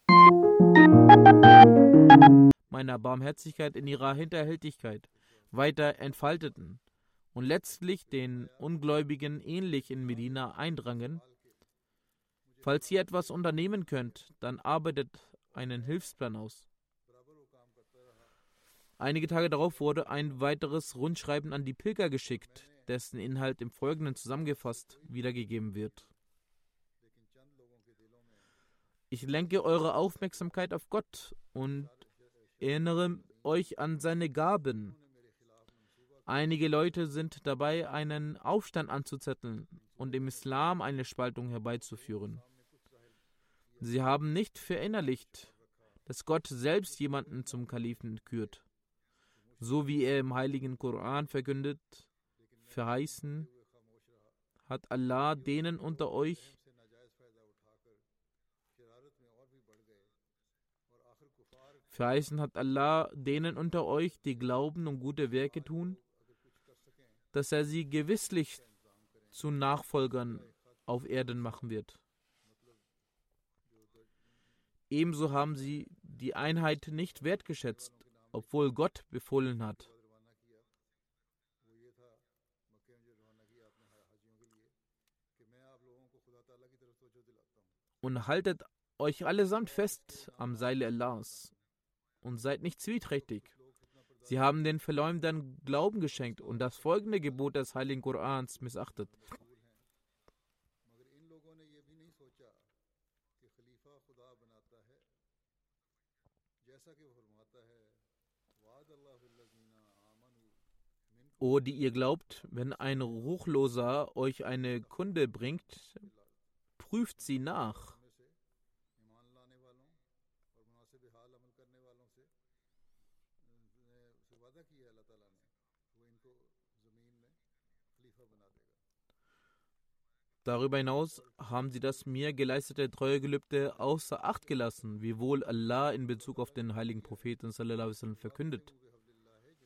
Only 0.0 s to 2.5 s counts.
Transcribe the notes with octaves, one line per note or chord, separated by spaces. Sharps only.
F3 C6
F4
G#4
F3
D#4 A#5
A#2
G#4 G#5
D#4 G5
A#2 G5
A#3
C#4
D#3
C#3 G#5
G#5
C#3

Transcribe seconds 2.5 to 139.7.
meiner Barmherzigkeit in ihrer Hinterhältigkeit weiter entfalteten und letztlich den Ungläubigen ähnlich in Medina eindrangen. Falls ihr etwas unternehmen könnt, dann arbeitet einen Hilfsplan aus. Einige Tage darauf wurde ein weiteres Rundschreiben an die Pilger geschickt, dessen Inhalt im Folgenden zusammengefasst wiedergegeben wird. Ich lenke eure Aufmerksamkeit auf Gott und erinnere euch an seine Gaben. Einige Leute sind dabei, einen Aufstand anzuzetteln und im Islam eine Spaltung herbeizuführen. Sie haben nicht verinnerlicht, dass Gott selbst jemanden zum Kalifen kürt, so wie er im heiligen Koran verkündet, verheißen hat Allah denen unter euch, Verheißen hat Allah denen unter euch, die glauben und gute Werke tun, dass er sie gewisslich zu Nachfolgern auf Erden machen wird. Ebenso haben sie die Einheit nicht wertgeschätzt, obwohl Gott befohlen hat. Und haltet euch allesamt fest am Seile Allahs und seid nicht zwietrachtig. Sie haben den Verleumdern Glauben geschenkt und das folgende Gebot des Heiligen Korans missachtet. O, die ihr glaubt, wenn ein Ruchloser euch eine Kunde bringt, prüft sie nach. Darüber hinaus haben sie das mir geleistete Treuegelübde außer Acht gelassen, wiewohl Allah in Bezug auf den heiligen Propheten sallam, verkündet.